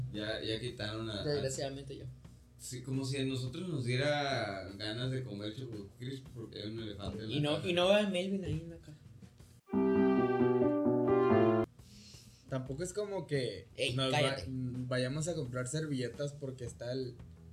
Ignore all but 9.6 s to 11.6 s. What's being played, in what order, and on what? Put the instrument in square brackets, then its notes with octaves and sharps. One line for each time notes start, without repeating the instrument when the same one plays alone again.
[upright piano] C2 [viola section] G4
[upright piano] C2
B2
B2
D4
B2
[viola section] F4 [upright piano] G4
[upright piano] A2